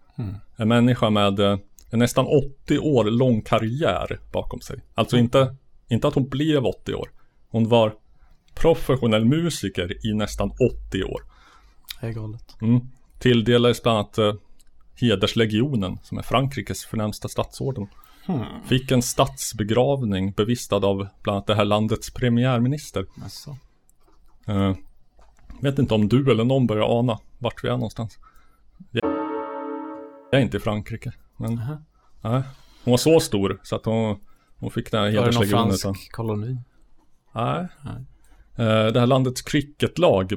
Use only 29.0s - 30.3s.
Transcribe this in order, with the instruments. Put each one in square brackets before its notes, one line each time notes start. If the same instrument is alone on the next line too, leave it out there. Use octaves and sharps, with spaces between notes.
[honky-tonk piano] C#4 D#4 A4 C#5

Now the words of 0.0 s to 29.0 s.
En människa med eh, en nästan 80 år lång karriär bakom sig. Alltså inte, inte att hon blev 80 år. Hon var professionell musiker i nästan 80 år. Det är galet. Mm. Tilldelades bland annat eh, Hederslegionen som är Frankrikes förnämsta statsorden. Fick en statsbegravning bevistad av bland annat det här landets premiärminister. Alltså. Eh, vet inte om du eller någon börjar ana vart vi är någonstans. Vi